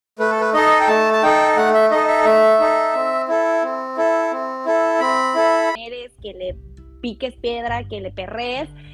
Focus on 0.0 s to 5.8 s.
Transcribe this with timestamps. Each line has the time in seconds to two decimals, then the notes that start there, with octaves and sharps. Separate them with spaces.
0.19 A3 B4
0.30 A4
0.41 B4
0.54 D#4 A4 D#5
0.80 G5
0.88 A3 A5
1.13 A5
1.23 D#4 A4 G5
1.57 A3 F#5
1.74 E5
1.91 D#4 A4 D#5
2.08 E5
2.25 A3 E5
2.60 D#4 A4
2.94 C4
3.28 E4 A4
3.63 C4
3.97 E4 A4
4.31 C4
4.66 E4 A4
5.00 C4 B5
5.35 E4 A4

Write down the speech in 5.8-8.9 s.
eres, que le piques piedra, que le perres